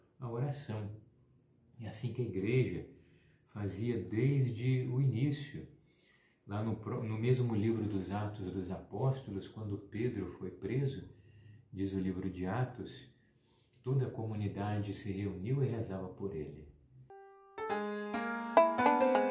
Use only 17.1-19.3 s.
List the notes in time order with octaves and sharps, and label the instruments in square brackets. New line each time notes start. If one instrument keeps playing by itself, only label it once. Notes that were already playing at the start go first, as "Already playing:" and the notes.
Already playing: [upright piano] G4
A4
G#3 G#4
A#3 A#4
[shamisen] E4
[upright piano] B3 B4
[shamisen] D4
[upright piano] C4 C5
[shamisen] G#3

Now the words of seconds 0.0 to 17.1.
a oração. É assim que a igreja fazia desde o início. Lá no, no mesmo livro dos Atos dos Apóstolos, quando Pedro foi preso, diz o livro de Atos, toda a comunidade se reuniu e rezava por ele.